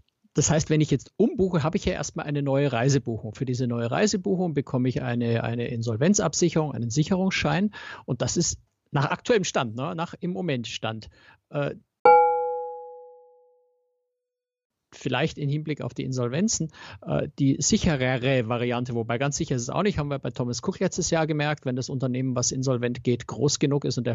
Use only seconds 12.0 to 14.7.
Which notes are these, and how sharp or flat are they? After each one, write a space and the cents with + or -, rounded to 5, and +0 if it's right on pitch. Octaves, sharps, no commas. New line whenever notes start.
B4 +0 G#5 +0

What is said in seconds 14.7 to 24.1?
vielleicht im Hinblick auf die Insolvenzen äh, die sicherere Variante, wobei ganz sicher ist es auch nicht, haben wir bei Thomas Cook letztes Jahr gemerkt, wenn das Unternehmen, was insolvent geht, groß genug ist und der